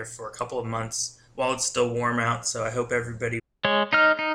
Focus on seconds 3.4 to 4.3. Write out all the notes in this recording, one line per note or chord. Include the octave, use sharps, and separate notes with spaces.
G#3 C#5
D#4 D#5 F6
D#4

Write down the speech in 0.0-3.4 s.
for a couple of months while it's still warm out. So I hope everybody